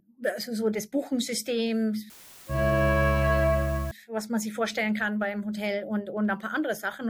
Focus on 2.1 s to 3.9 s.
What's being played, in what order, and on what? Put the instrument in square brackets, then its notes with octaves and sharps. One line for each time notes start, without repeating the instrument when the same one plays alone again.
[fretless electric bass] C#2 [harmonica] E4 C#5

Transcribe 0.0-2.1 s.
also so das Buchungssystem,